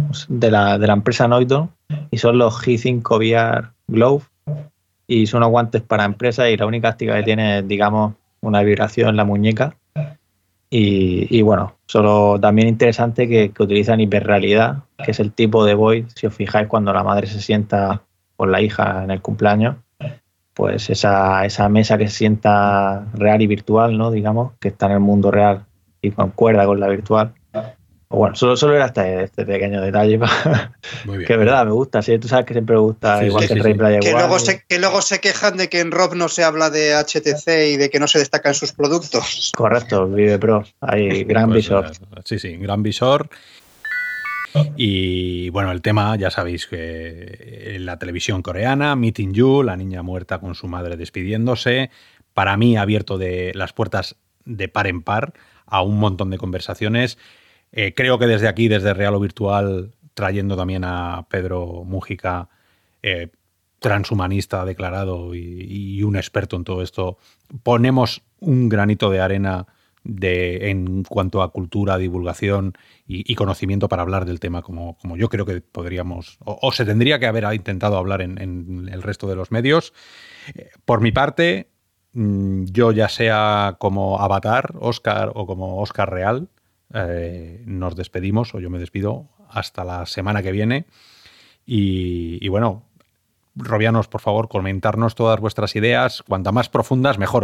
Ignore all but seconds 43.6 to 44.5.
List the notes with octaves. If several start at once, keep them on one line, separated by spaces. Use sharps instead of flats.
A6
F#6 B6
D6 C#7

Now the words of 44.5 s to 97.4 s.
Y bueno, el tema, ya sabéis que en la televisión coreana, Meeting You, la niña muerta con su madre despidiéndose. Para mí, ha abierto de las puertas de par en par a un montón de conversaciones eh, creo que desde aquí, desde Real o Virtual, trayendo también a Pedro Mújica, eh, transhumanista declarado y, un experto en todo esto, ponemos un granito de arena de, en cuanto a cultura, divulgación y, conocimiento para hablar del tema, como, como yo creo que podríamos, o, se tendría que haber intentado hablar en, el resto de los medios. Eh, por mi parte, mm, yo ya sea como Avatar, Oscar o como Oscar Real, eh, nos despedimos, o yo me despido, hasta la semana que viene. Y, bueno, Robianos, por favor, comentarnos todas vuestras ideas, cuantas más profundas, mejor.